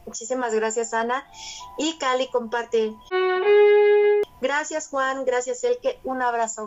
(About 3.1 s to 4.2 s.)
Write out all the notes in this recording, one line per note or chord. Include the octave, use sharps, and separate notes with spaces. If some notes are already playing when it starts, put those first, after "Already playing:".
Already playing: F#4
G#4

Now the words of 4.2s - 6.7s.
gracias, Juan, gracias, Elke, un abrazo